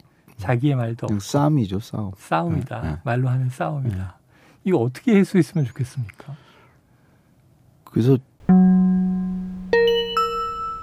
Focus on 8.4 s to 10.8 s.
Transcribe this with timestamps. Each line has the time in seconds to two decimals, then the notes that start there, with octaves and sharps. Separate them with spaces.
8.49 F#3
9.73 A#4
9.87 F#7
10.17 E6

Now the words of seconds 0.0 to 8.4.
자기의 말도 없고. 싸움이죠, 싸움. 싸움이다. 네, 네. 말로 하는 싸움이다. 이거 어떻게 해소했으면 좋겠습니까? 그래서